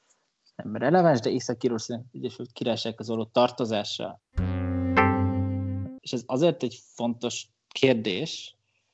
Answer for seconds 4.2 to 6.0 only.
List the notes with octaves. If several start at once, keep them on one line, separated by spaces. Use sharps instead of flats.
F#2 C4
G2 G4 A4 C5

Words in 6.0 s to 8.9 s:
És ez azért egy fontos kérdés,